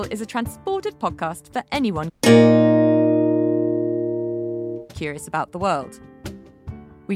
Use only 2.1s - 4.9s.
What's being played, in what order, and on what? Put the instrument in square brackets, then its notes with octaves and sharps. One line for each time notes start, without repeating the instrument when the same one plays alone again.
[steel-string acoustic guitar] A#2 D#4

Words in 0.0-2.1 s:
is a transported podcast for anyone